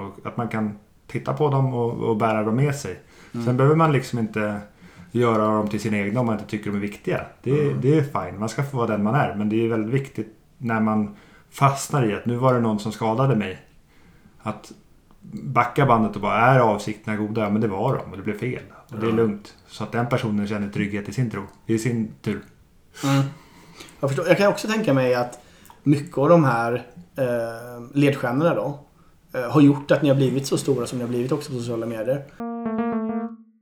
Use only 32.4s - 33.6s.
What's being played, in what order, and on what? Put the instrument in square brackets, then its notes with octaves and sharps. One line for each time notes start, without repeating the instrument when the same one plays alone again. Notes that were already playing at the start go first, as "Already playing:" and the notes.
Already playing: [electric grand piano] A#3
A3
A#3
A3
A#3